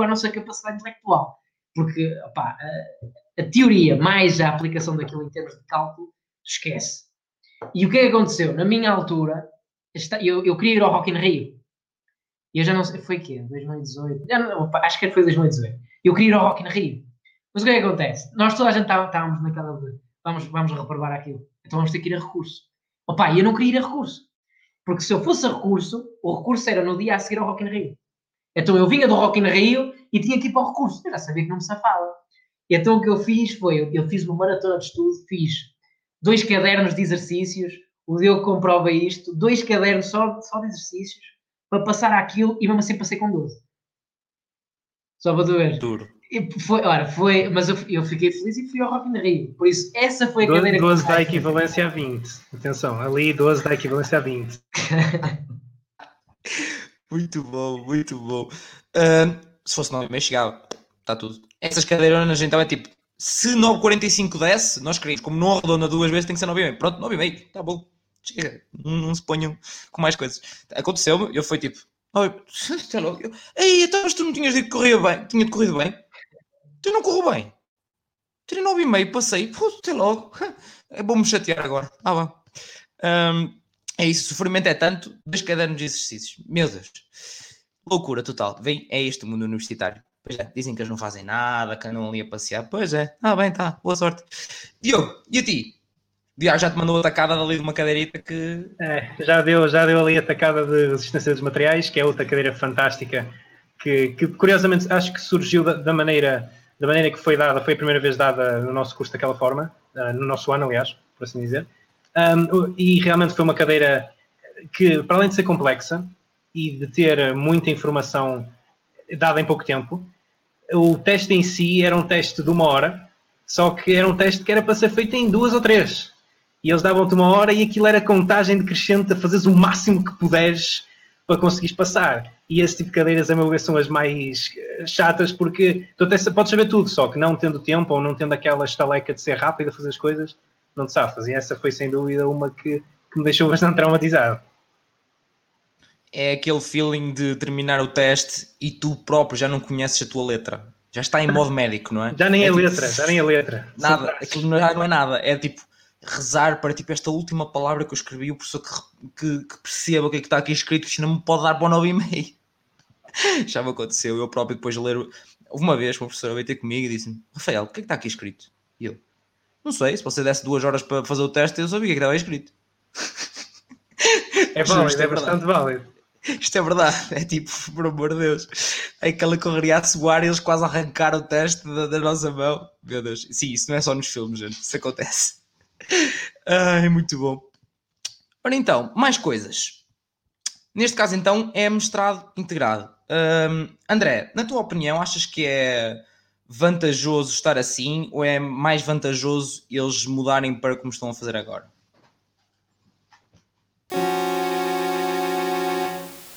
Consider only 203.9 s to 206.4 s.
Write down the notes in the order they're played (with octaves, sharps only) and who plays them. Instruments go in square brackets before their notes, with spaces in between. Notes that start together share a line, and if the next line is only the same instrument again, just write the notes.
[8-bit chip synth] F3 C#4 F#4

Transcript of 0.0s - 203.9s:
à nossa capacidade intelectual, porque opa, a, a, teoria mais a aplicação daquilo em termos de cálculo, esquece. E o que é que aconteceu? Na minha altura, eu, eu queria ir ao Rock in Rio. E eu já não sei, foi quê? 2018? Não, acho que foi 2018. Eu queria ir ao Rock in Rio. Mas o que é que acontece? Nós toda a gente estávamos naquela de, vamos, vamos reprovar aquilo. Então vamos ter que ir a recurso. Opa, eu não queria ir a recurso. Porque se eu fosse a recurso, o recurso era no dia a seguir ao Rock in Rio. Então eu vinha do Rock in Rio e tinha que ir para o recurso. Eu já sabia que não me safava. Então o que eu fiz foi, eu, eu fiz uma maratona de estudo, fiz dois cadernos de exercícios, o Diogo comprova isto, dois cadernos só, só de exercícios, para passar aquilo e mesmo assim passei com 12. Só para tu ver. Duro. E foi, ora, foi, mas eu, eu, fiquei feliz e fui ao Rock in Rio. Por isso, essa foi a 12, cadeira 12 que dá equivalência a 20. Atenção, ali 12 dá equivalência a 20. muito bom, muito bom. Uh, se fosse 9,5 chegava. Está tudo. Essas cadeironas então é tipo, se 9,45 desce, nós queremos, como não arredonda duas vezes, tem que ser 9,5. Pronto, 9,5, está bom. Chega. Não, se ponham com mais coisas. Aconteceu-me, eu fui tipo, está louco. Ei, então, tu não tinhas dito que corria bem? Tinha corrido bem? Tu não correu bem. Tirei 9,5, passei. Pô, até logo. É bom me chatear agora. Ah, bom. Um, é isso, o sofrimento é tanto, dois cadernos de exercícios. Meu Deus. Loucura total. Vem, é este o mundo universitário. Pois é, dizem que eles não fazem nada, que andam ali a passear. Pois é, ah, bem, tá, boa sorte. Diogo, e a ti? Diago já te mandou a tacada ali de uma cadeirita que. É, já deu, já deu ali a tacada de resistência dos materiais, que é outra cadeira fantástica que, que curiosamente acho que surgiu da, da, maneira, da maneira que foi dada, foi a primeira vez dada no nosso curso daquela forma, uh, no nosso ano, aliás, por assim dizer. Um, e realmente foi uma cadeira que, para além de ser complexa e de ter muita informação dada em pouco tempo, o teste em si era um teste de uma hora, só que era um teste que era para ser feito em duas ou três. E eles davam-te uma hora e aquilo era contagem decrescente a fazeres o máximo que puderes para conseguires passar. E esse tipo de cadeiras, a meu ver, são as mais eh, chatas, porque tu até podes saber tudo, só que não tendo tempo ou não tendo aquela estaleca de ser rápido a fazer as coisas, não te safas. E essa foi sem dúvida uma que, que me deixou bastante traumatizado. É aquele feeling de terminar o teste e tu próprio já não conheces a tua letra. Já está em modo médico, não é? Já nem é a tipo, letra, já nem a letra. Nada, aquilo não é nada. É tipo rezar para tipo esta última palavra que eu escrevi, o professor que, que, que perceba o que é que está aqui escrito, senão me pode dar para o 9,5. Já me aconteceu, eu próprio depois de ler. Houve uma vez que o professor veio ter comigo e disse-me: Rafael, o que é que está aqui escrito? E eu: Não sei, se você desse duas horas para fazer o teste, eu sabia o que estava escrito. É válido, é, é bastante válido. Isto é verdade, é tipo, por amor de Deus, é aquela correria a suar e eles quase arrancaram o teste da, da, nossa mão. Meu Deus, sim, isso não é só nos filmes, gente, isso acontece. Ai, muito bom. Ora então, mais coisas. Neste caso, então, é mestrado integrado. Um, André, na tua opinião, achas que é vantajoso estar assim ou é mais vantajoso eles mudarem para como estão a fazer agora?